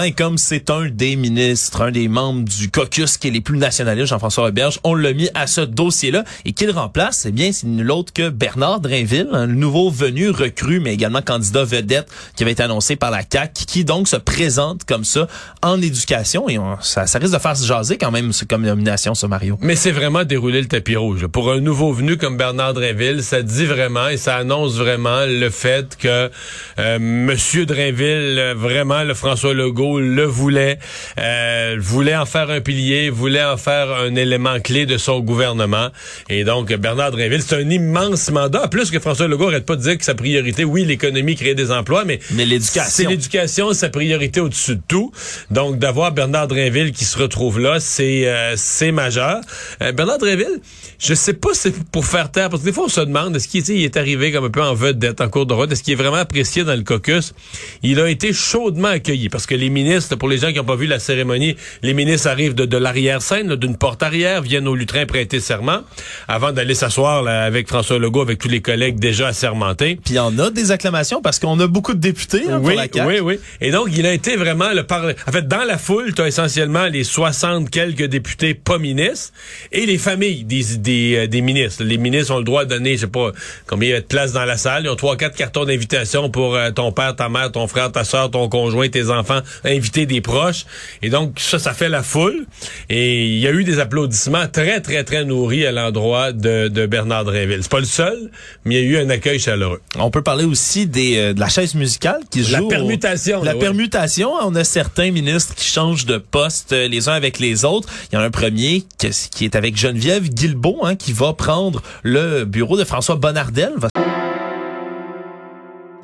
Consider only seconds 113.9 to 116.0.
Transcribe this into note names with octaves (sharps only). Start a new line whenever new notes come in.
F3 F#3 C4 E4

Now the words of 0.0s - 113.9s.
Et comme c'est un des ministres, un des membres du caucus qui est les plus nationalistes, Jean-François Roberge, on l'a mis à ce dossier-là. Et qui le remplace, eh bien, c'est nul autre que Bernard Drinville, un nouveau venu recru, mais également candidat vedette qui avait été annoncé par la CAQ, qui donc se présente comme ça en éducation. Et on, ça, ça risque de faire se jaser quand même comme nomination, ce Mario. Mais c'est vraiment dérouler le tapis rouge. Pour un nouveau venu comme Bernard Drinville, ça dit vraiment et ça annonce vraiment le fait que euh, Monsieur Drinville, vraiment, le François Legault le voulait, euh, voulait en faire un pilier, voulait en faire un élément clé de son gouvernement. Et donc, Bernard Drinville, c'est un immense mandat. Plus que François Legault arrête pas de dire que sa priorité, oui, l'économie, créer des emplois, mais, mais l'éducation. C'est l'éducation, sa priorité au-dessus de tout. Donc, d'avoir Bernard Drinville qui se retrouve là, c'est euh, c'est majeur. Euh, Bernard Drinville, je sais pas si c'est pour faire taire, parce que des fois, on se demande, est-ce qu'il est arrivé comme un peu en vedette en cours de route, est-ce qu'il est vraiment apprécié dans le caucus? Il a été chaudement accueillis. Parce que les ministres, pour les gens qui n'ont pas vu la cérémonie, les ministres arrivent de, de l'arrière-scène, d'une porte arrière, viennent au lutrin prêter serment, avant d'aller s'asseoir avec François Legault, avec tous les collègues déjà assermentés. Puis il y en a des acclamations, parce qu'on a beaucoup de députés hein, oui, pour la CAQ. Oui, oui. Et donc, il a été vraiment le par... En fait, dans la foule, tu as essentiellement les 60 quelques députés pas ministres et les familles des, des, euh, des ministres. Les ministres ont le droit de donner, je sais pas, combien il y a de place dans la salle. Ils ont trois, quatre cartons d'invitation pour euh, ton père, ta mère, ton frère, ta soeur, ton conjoint, tes enfants, inviter des proches. Et donc, ça, ça fait la foule. Et il y a eu des applaudissements très, très, très nourris à l'endroit de, de Bernard Drinville. C'est pas le seul, mais il y a eu un accueil chaleureux. On peut parler aussi des, euh, de la chaise musicale qui joue. La permutation. la permutation. On a certains ministres qui changent de poste les uns avec les autres. Il y en a un premier qui est avec Geneviève Guilbeault, hein, qui va prendre le bureau de François Bonnardel, va